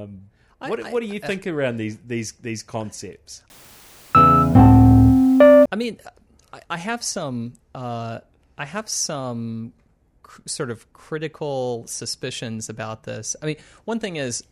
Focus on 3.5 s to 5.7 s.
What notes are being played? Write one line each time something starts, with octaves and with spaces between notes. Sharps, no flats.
E2 C#3 E6
C#2 A2 C4 F#5 A5
D5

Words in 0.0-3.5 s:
Um, I- what I- what do you think around these these these concepts?